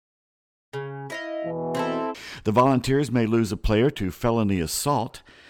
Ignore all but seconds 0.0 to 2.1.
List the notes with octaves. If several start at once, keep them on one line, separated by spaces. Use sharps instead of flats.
C#3
E4 D#5 F5
E2 B2 E3
C4 E4 A4